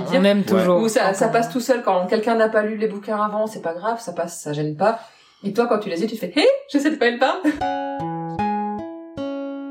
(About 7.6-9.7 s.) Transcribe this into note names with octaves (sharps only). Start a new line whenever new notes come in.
C#4 F#5
E3
G#3 G#5
E4
C#4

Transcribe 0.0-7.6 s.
on aime toujours. Ou ça, ça passe tout seul quand quelqu'un n'a pas lu les bouquins avant, c'est pas grave, ça passe, ça gêne pas. Et toi, quand tu les lis, tu fais, hé, je sais de quoi elle parle.